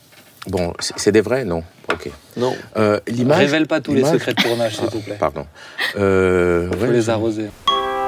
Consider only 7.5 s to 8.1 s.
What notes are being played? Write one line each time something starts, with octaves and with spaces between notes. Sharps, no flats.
C4 E4 G4 C#6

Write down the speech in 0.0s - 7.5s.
Bon, c'est des vrais, non? Ok. Non. Euh, l'image. Révèle pas tous les secrets de tournage, s'il te plaît. Pardon. Euh, Faut ouais, les arroser.